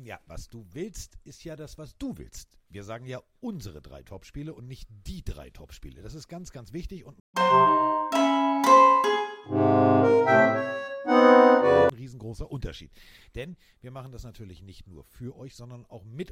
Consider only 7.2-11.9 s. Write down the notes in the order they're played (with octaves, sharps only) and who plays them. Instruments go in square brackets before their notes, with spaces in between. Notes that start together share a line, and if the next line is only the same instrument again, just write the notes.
[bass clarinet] F#3 [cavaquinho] C5 C6
[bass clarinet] C3
D#4
[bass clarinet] C#4 [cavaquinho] E5 B5
[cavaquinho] C5 B5
G#4
[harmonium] G#2 C3
A#4
A2 C3 E5 G5
C#5
B3 C4 D#4 F#5
F2 C#3 F#4 B4 D5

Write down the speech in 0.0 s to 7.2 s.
Ja, was du willst, ist ja das, was du willst. Wir sagen ja unsere drei Top-Spiele und nicht die drei Top-Spiele. Das ist ganz, ganz wichtig und